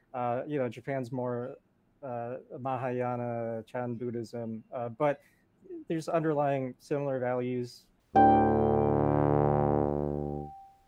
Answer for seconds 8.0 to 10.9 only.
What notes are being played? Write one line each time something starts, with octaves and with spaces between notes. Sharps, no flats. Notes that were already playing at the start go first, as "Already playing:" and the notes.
D2 A2 D3 G5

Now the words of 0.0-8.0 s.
uh, you know Japan's more uh, Mahayana Chan Buddhism, uh, but there's underlying similar values.